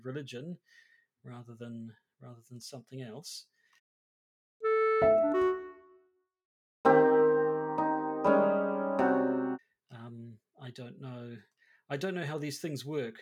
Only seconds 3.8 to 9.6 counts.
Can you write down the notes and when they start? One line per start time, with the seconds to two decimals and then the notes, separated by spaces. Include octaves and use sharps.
4.63 A4
5.02 E5
5.22 D4
5.34 F#4
6.85 D#3 C4 G4
7.78 D#4
8.24 G3 G#3 C#4
8.99 C3 F#4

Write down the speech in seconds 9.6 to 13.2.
Um, I don't know. I don't know how these things work.